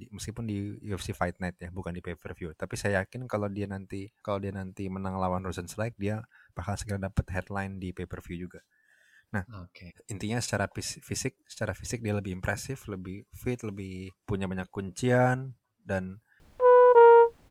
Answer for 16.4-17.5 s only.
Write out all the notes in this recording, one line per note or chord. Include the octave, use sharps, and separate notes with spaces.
B4
A#4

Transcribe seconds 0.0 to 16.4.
Meskipun di UFC Fight Night ya, bukan di pay per view. Tapi saya yakin kalau dia nanti kalau dia nanti menang lawan Rosenstrike, dia bakal segera dapet headline di pay per view juga. Nah, okay. intinya secara fisik, secara fisik dia lebih impresif, lebih fit, lebih punya banyak kuncian dan